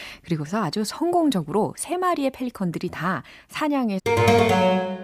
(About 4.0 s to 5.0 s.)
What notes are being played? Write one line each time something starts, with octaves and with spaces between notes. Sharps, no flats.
A#3
A#2
A#3
A3
F#3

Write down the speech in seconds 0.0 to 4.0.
그리고서 아주 성공적으로 세 마리의 펠리컨들이 다 사냥에